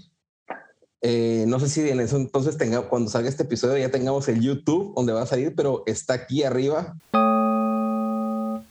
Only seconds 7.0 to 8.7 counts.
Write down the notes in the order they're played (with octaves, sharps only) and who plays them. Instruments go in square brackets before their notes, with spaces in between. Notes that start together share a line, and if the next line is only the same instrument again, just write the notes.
[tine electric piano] A3 C#5 G5 D#6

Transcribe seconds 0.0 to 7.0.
Eh, no sé si en eso entonces tenga, cuando salga este episodio ya tengamos el YouTube donde va a salir, pero está aquí arriba.